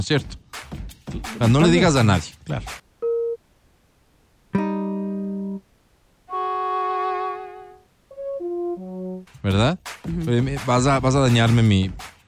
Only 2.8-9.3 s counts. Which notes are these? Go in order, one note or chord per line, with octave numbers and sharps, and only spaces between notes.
A#4
G3 D#4
F#4 G#4 C#6
C#5
F4
F#3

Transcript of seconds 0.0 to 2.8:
cierto? No le digas a nadie, Claro.